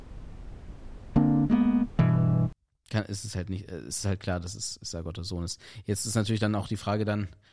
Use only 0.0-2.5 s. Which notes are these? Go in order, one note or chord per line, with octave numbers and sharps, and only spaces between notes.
D3 A#3 C4 D4
G#3 A#3 B3
G2 B2 E3